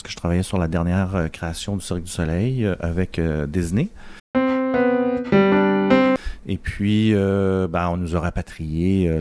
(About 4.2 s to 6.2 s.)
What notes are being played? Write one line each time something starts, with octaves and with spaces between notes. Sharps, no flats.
C4
B3
G3
D4
C4